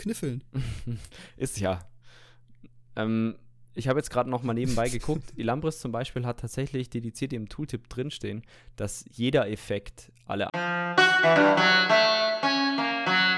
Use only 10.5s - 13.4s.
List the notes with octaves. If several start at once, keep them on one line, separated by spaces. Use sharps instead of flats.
F3
F#4
E3
G2
F#3
A3
C#4
A#3
F#3